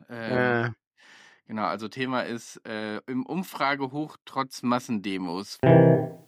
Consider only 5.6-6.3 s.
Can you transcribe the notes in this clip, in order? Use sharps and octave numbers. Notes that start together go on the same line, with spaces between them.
C3 D#3 E3